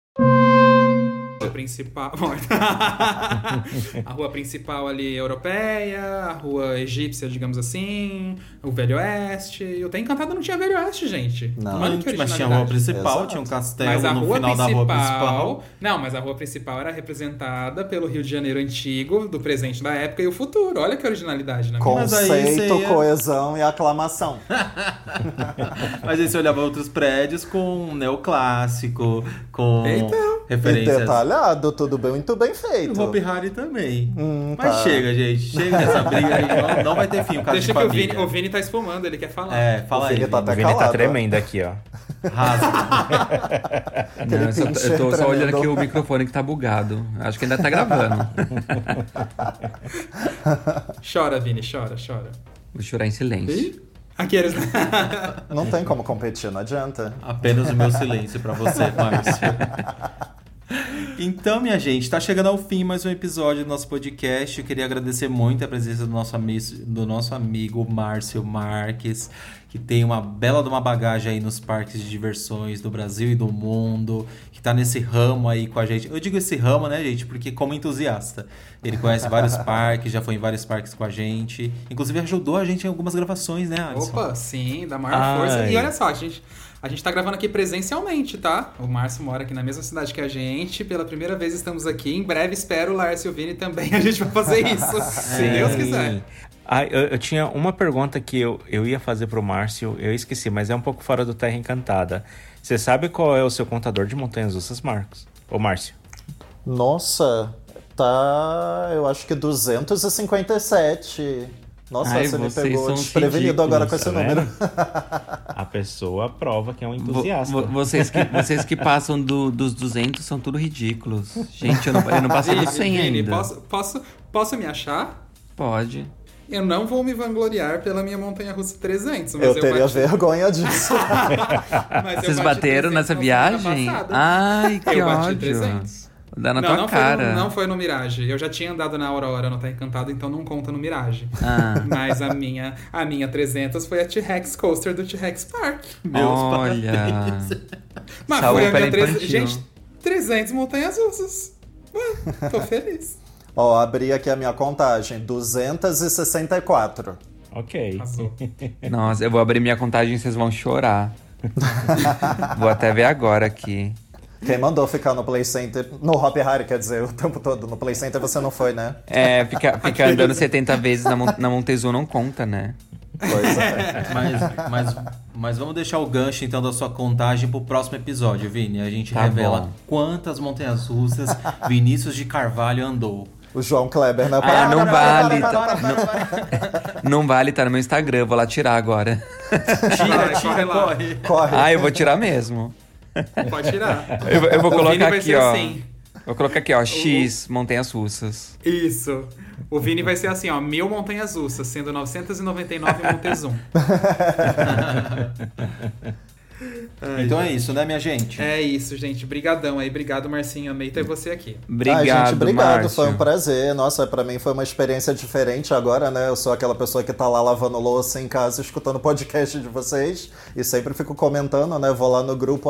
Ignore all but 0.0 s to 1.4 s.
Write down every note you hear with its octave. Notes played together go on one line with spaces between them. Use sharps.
C3 A#3 B3 C5